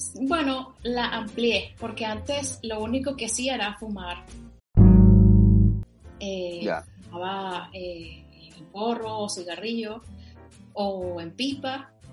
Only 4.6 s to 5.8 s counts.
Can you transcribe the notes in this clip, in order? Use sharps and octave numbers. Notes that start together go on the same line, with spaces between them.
G#1 G#2 F#3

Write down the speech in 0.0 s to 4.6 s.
bueno, la amplié, porque antes lo único que hacía era fumar.